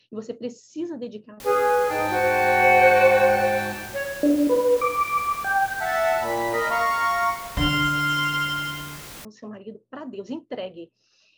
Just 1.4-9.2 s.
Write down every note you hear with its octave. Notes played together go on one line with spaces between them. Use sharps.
C#4 G#4 B4
G#2 D#4 G5 A5
F#4 C5
C#5
D4
B4
D6
G5
E5 F#5 A5
A#2 B5
A#4 D#5 B5
F5 A#5 C#6
D3 C6 F6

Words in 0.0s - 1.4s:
e você precisa dedicar